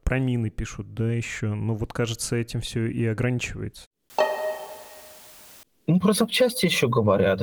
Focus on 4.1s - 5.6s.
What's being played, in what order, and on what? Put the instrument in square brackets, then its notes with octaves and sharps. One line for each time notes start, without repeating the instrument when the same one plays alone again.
[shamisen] D#5 A5